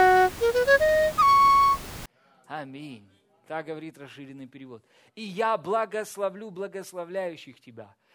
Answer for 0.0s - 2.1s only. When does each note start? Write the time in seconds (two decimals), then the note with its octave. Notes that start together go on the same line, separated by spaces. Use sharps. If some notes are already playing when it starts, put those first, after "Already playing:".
Already playing: F#4
0.41 A#4
0.54 B4
0.66 C#5
0.80 D#5
1.18 D#6
1.22 C#6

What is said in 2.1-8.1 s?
Аминь. Так говорит расширенный перевод. И я благословлю благословляющих тебя.